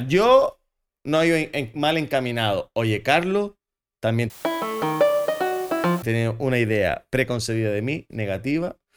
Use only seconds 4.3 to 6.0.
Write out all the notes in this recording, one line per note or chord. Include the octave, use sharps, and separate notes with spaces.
E4
A3
D#3
D5
D#5
F#4
E4
F3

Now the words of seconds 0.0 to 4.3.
yo no iba en- en- mal encaminado. Oye, Carlos también